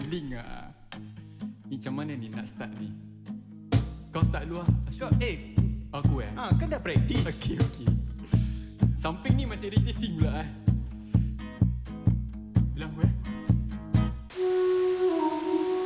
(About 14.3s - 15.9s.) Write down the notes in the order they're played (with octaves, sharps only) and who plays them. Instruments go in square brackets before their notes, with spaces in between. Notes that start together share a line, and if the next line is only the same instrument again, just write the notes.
[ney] F#4
F#4
E4
D#4
E4
F#4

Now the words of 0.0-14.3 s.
link lah Ni macam mana ni nak start ni Kau start dulu lah Kau, eh Aku eh ah, Kan dah practice Okay okay Samping ni macam irritating pula eh Bilang aku eh